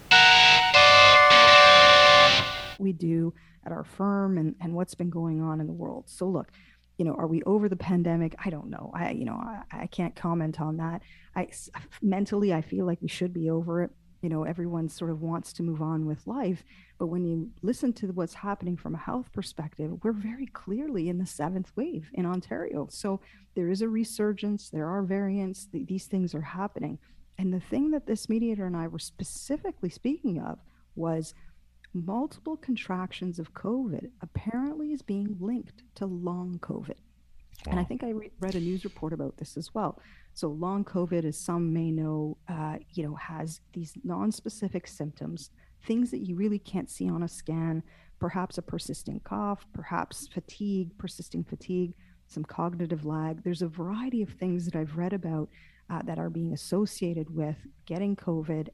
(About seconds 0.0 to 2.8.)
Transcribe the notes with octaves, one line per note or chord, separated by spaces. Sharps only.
E4 A#4 F#5 A#5 F#6
C5 D5 D#5 F#5 C6
A#3 C#4
F#2 C4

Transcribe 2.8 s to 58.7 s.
we do at our firm and, and what's been going on in the world so look you know, are we over the pandemic? I don't know. I, you know, I, I can't comment on that. I mentally, I feel like we should be over it. You know, everyone sort of wants to move on with life. But when you listen to what's happening from a health perspective, we're very clearly in the seventh wave in Ontario. So there is a resurgence, there are variants, th- these things are happening. And the thing that this mediator and I were specifically speaking of was multiple contractions of COVID apparently is being linked to long COVID. Wow. And I think I re- read a news report about this as well. So long COVID, as some may know, uh, you know, has these non-specific symptoms, things that you really can't see on a scan. Perhaps a persistent cough, perhaps fatigue, persisting fatigue, some cognitive lag. There's a variety of things that I've read about uh, that are being associated with getting COVID